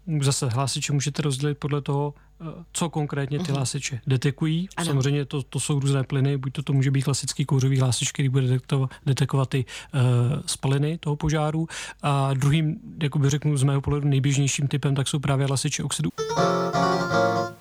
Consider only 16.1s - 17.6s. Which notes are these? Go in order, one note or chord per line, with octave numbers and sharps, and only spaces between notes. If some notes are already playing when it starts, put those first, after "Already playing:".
A4
A#4
C3 F3 A#3 C#4 A4
C3 F3 A#3 C#4 F4
F#4
G4
F4
A2 F3 A#3 C#4
F4